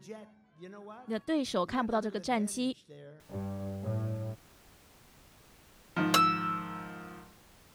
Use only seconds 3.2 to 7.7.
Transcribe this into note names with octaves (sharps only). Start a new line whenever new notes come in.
G2
A2
G#2 D#3 F3
E6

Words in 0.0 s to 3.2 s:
你的对手看不到这个战机。